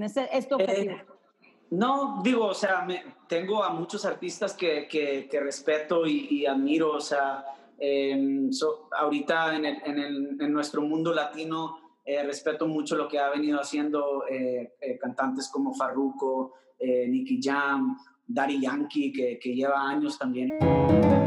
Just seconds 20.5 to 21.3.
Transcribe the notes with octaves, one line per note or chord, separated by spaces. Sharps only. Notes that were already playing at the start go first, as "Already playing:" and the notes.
Already playing: D#4
D2 C#3 E3
G#2 E3 D#4
D4
C#4